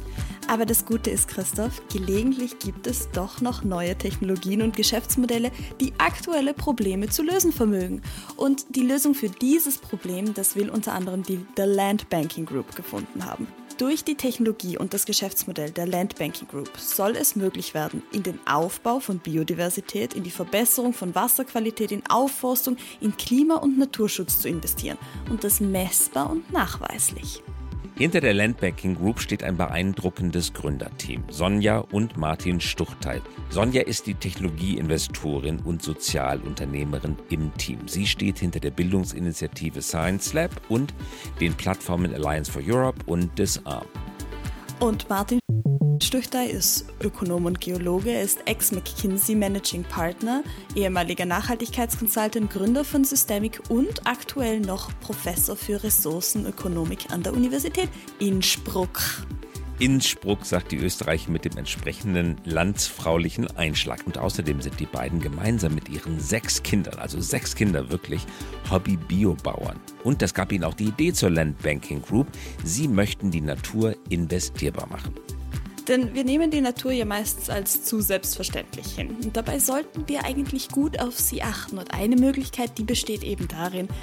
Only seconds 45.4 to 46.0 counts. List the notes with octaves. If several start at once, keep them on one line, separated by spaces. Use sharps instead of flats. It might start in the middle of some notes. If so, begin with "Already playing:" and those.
A2
C#3
D3